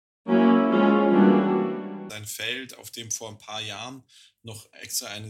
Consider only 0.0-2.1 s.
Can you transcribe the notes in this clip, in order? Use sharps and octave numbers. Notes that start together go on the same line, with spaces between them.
F#3 A#3 C#4 E4
F3 G#3 C#4 F4
E3 G3 A#3 D4 F#4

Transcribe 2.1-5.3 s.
ein Feld, auf dem vor ein paar Jahren noch extra eine